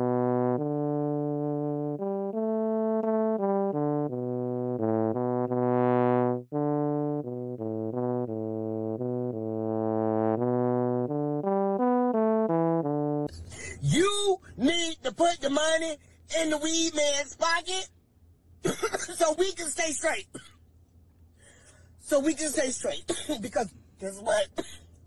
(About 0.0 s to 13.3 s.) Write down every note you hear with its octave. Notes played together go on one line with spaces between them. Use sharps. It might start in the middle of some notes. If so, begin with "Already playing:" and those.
Already playing: B2
D3
G3
A3
A3
G3
D3
B2
A2
B2
B2
D3
B2
A2
B2
A2
B2
A2
B2
D3
G3
B3
A3
E3
D3